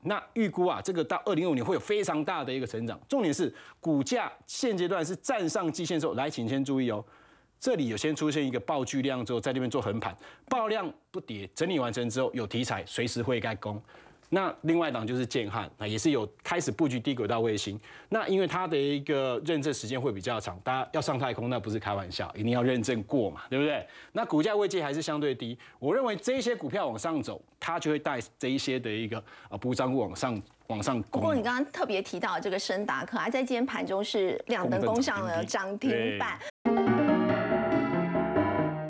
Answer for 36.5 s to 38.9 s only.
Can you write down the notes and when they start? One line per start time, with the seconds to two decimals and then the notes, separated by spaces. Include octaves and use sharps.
36.65 A#3 G#4
36.77 G4
36.87 A#2 F#4
36.98 D4
37.08 F#3 D#4
37.29 A#1
37.51 D2
37.72 C#3 E4
37.93 F3
38.15 D2
38.36 G2 D#4
38.58 D#3